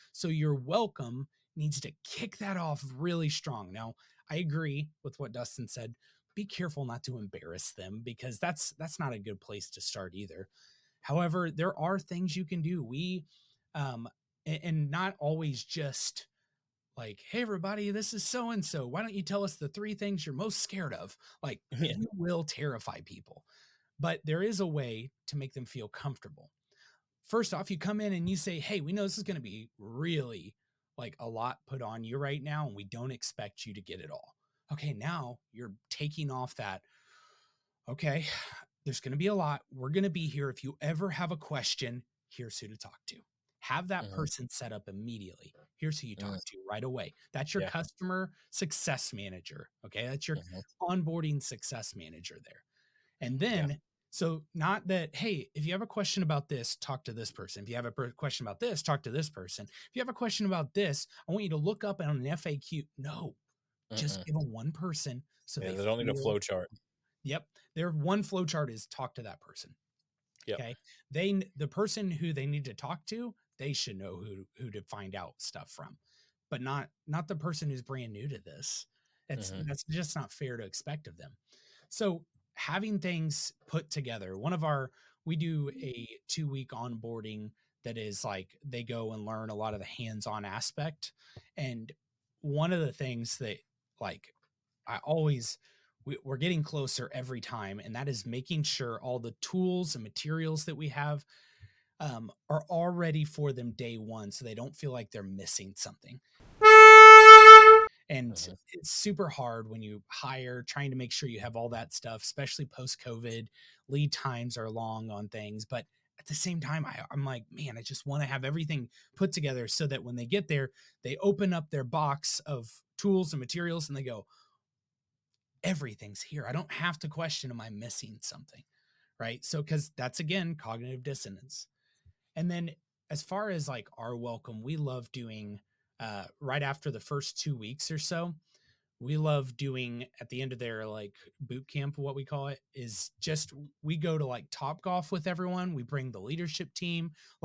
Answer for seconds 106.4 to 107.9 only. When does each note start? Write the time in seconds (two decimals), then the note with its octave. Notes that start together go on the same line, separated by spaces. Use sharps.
106.64 A4